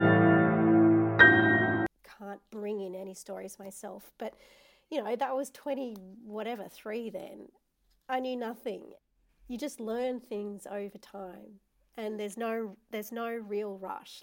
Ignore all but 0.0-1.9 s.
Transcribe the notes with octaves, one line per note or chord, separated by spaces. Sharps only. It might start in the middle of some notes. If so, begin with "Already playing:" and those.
Already playing: A2 E3 G3 F6 A6
G6 A#6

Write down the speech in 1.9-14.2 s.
can't bring in any stories myself? But you know, that was twenty whatever three then. I knew nothing. You just learn things over time, and there's no there's no real rush.